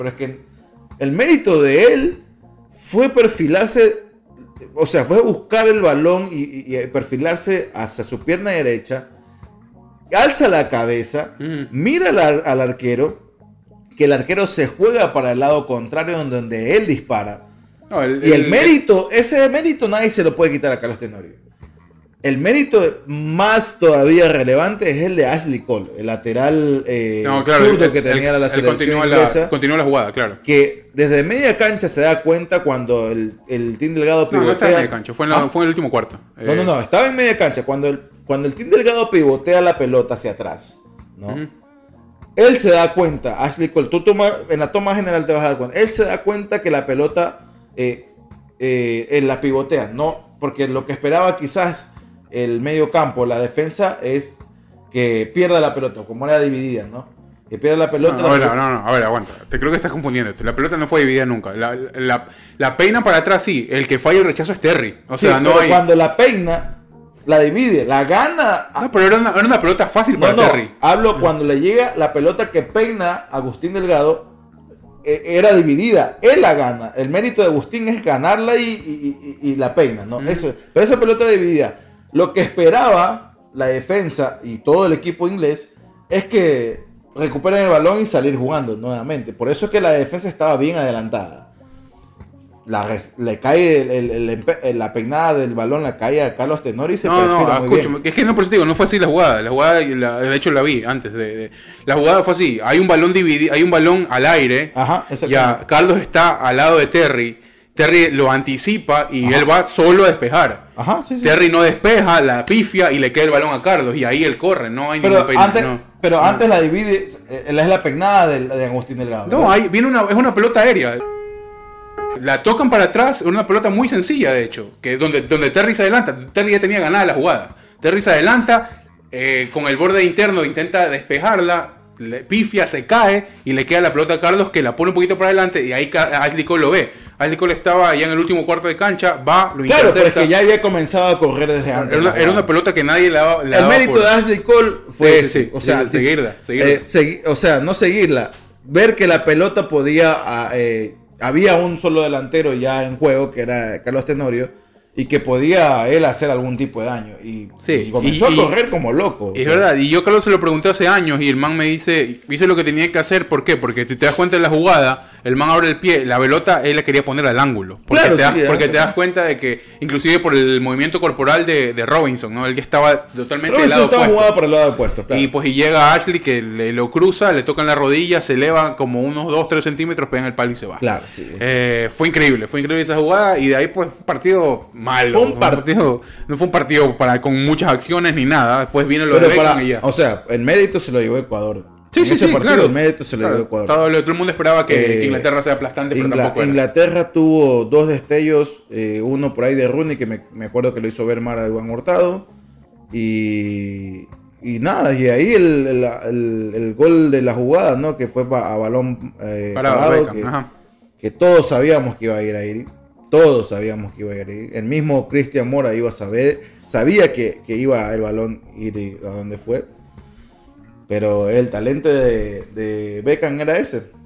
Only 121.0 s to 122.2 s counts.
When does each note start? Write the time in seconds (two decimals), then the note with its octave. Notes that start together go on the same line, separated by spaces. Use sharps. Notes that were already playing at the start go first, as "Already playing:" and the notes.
Already playing: G#4
121.98 G#4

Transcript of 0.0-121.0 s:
Pero es que el mérito de él fue perfilarse, o sea, fue buscar el balón y, perfilarse hacia su pierna derecha, alza la cabeza, mira al, ar- al arquero, que el arquero se juega para el lado contrario donde, donde él dispara. No, el- Y el el- mérito, ese mérito nadie se lo puede quitar a Carlos Tenorio. El mérito más todavía relevante es el de Ashley Cole, el lateral eh, No, claro, zurdo que tenía la selección continúa la, inglesa, continúa la jugada, claro. que desde media cancha se da cuenta cuando el, el Team Delgado No, no está en pivotea- fue en, la- Ah, fue en el último cuarto. no, Eh, no, no, estaba en media cancha. Cuando el, cuando el Team Delgado pivotea la pelota hacia atrás, ¿no? Él se da cuenta, Ashley Cole, tú toma, en la toma general te vas a dar cuenta. Él se da cuenta que la pelota eh, eh, él la pivotea, no, porque lo que esperaba quizás el medio campo, la defensa, es que pierda la pelota, como era dividida, ¿no? Que pierda la pelota. No, la a ver, pelota- no, no, a ver, aguanta. Te creo que estás confundiéndote. La pelota no fue dividida nunca. La, la, la peina para atrás sí. El que falla el rechazo es Terry. O Sí, sea, no pero hay. cuando la peina, la divide, la gana. No, pero era una, era una pelota fácil No, para no, Terry. hablo cuando le llega la pelota que peina Agustín Delgado, eh, era dividida, él la gana. El mérito de Agustín es ganarla y, y- y- y la peina, ¿no? Eso, pero esa pelota dividida. Lo que esperaba la defensa y todo el equipo inglés es que recuperen el balón y salir jugando nuevamente. Por eso es que la defensa estaba bien adelantada. La le cae el- el- el empe- la peinada del balón, la cae a Carlos Tenori y se No, no, muy bien. escúchame, es que no por eso digo, no fue así la jugada. La jugada, la- de hecho la vi antes de, de- la jugada fue así. Hay un balón dividido, hay un balón al aire. Ajá. Ya, Carlos está al lado de Terry. Terry lo anticipa y él va solo a despejar. Ajá, sí, sí. Terry no despeja, la pifia y le queda el balón a Carlos. Y ahí él corre, no hay Pero ningún peine, antes, no. pero antes la divide, eh, es la peinada del- de, Agustín Delgado. No, ahí viene una, es una pelota aérea.